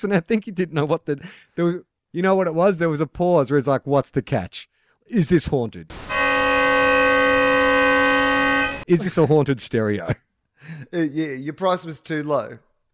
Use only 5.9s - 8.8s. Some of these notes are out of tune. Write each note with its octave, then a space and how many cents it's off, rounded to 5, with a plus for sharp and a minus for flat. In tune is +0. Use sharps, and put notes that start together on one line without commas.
C#4 +0 C5 -40 D#5 +0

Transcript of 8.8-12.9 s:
Is this a haunted stereo? Uh, yeah, your price was too low.